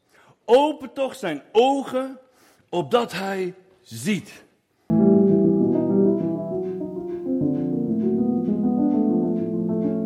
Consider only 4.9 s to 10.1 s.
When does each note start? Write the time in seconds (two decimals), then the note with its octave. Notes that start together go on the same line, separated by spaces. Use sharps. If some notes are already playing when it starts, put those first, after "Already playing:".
Already playing: A2 E3
4.98 G3
5.14 G3
5.29 E3
5.44 E3
5.60 B2
5.75 D#4
5.89 G3
6.05 E4
6.20 E3
6.35 E4
6.51 F#3
6.66 F#3
6.80 D#4
6.96 F4
7.12 F4
7.26 C4
7.41 D3
7.56 F3
7.72 A#3
7.87 A2
8.02 F#3
8.18 B3
8.32 F3
8.48 G#3
8.63 B3
8.78 D4
8.93 A3
9.09 F3
9.23 A3
9.39 A2
9.54 F3
9.69 A3
9.84 C#4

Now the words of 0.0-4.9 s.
open toch zijn ogen, opdat hij ziet.